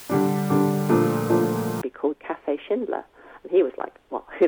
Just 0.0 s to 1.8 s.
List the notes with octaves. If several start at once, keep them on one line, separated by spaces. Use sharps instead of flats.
D3 G3 D4
D3 G3 D4
A#2 F3 A3 D4
A#2 F3 A3 D4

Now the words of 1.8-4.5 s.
be called Cafe Schindler. And he was like, Well, who